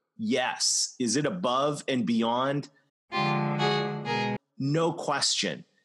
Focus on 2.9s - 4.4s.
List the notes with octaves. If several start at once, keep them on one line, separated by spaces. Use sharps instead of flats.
D3 F3 G#3 F4 G4
F#4 G#4
B2 G#3 G#4 A#4